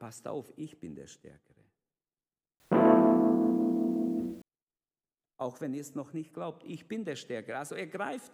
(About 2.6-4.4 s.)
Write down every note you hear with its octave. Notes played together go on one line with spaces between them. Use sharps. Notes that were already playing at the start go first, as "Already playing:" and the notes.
F#3 A3 B3 D4 E4 F4